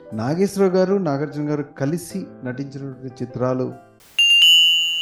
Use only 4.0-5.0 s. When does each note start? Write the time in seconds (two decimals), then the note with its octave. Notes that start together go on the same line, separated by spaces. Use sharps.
4.19 F7
4.30 F7
4.42 F#7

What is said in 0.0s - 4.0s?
నాగేశ్వరరావు గారు నాగార్జున గారు కలిసి నటించినటువంటి చిత్రాలు